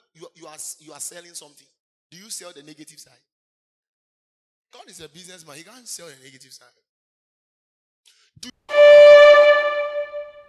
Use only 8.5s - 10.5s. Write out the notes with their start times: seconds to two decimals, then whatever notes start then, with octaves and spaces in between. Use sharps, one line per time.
8.74 D5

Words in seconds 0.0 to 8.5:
you, you, are, you are selling something, do you sell the negative side? God is a businessman. He can't sell the negative side. Do